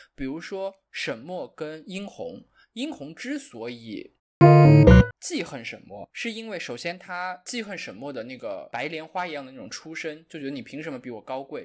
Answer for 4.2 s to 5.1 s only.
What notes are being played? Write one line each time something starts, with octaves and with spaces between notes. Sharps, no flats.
D3 F4 A#4 D#5
A2 D#4
C#2 B2 F#3 B4 F#6